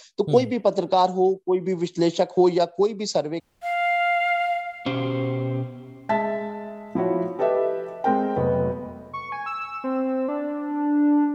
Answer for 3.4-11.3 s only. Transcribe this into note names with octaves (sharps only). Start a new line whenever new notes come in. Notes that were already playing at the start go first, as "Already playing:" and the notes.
F5
B2 C#4 G4 C5
G#3 E5 A5 A6 B6
F3 E4 F#4 C#5
G4 A4 B4 D#5 E5
G#3 C4 A#4 G5
F1 F#3 B3 F#4 D#5
C#6
G#5
E6
C4
D4